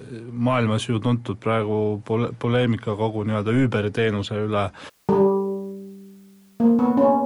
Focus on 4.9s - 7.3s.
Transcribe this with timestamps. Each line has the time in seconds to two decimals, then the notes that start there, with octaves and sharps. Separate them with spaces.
5.09 G3
6.60 A#3
6.79 B3
6.97 C#4